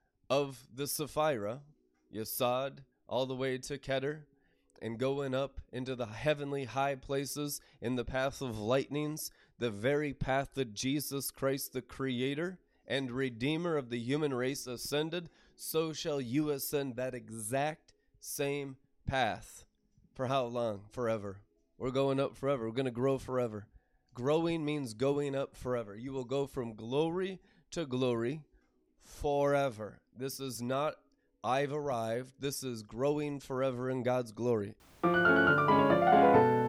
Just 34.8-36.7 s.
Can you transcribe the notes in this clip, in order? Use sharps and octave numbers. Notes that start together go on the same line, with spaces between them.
F3 D6
F#6
A3 C#4 F6
F#6
D3 F6
D6
G#3 C#4 B5
C#5
F3 D5
F5
F#5
G#3 C#4 F5
B4
B2 A4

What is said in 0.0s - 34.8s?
of the Sephirah, Yesod, all the way to Keter, and going up into the heavenly high places in the path of lightnings, the very path that Jesus Christ, the Creator and Redeemer of the human race, ascended, so shall you ascend that exact same path. For how long? Forever. We're going up forever. We're going to grow forever. Growing means going up forever. You will go from glory to glory forever. This is not I've arrived. This is growing forever in God's glory.